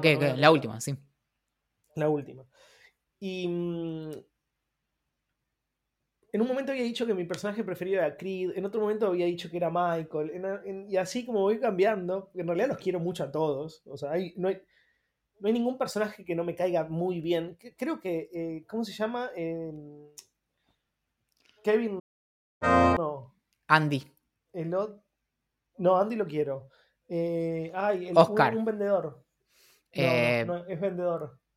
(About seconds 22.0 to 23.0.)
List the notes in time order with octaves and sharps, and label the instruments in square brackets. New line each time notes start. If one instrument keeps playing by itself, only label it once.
[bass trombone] F2 [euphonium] A#2 [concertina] A#4 C5 D#5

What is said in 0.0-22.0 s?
ok, la, última, sí. La última. Y. Mm, en un momento había dicho que mi personaje preferido era Creed, en otro momento había dicho que era Michael, y así como voy cambiando, en realidad los quiero mucho a todos, o sea, hay, no hay, no hay ningún personaje que no me caiga muy bien. Creo que, eh, ¿cómo se llama? Kevin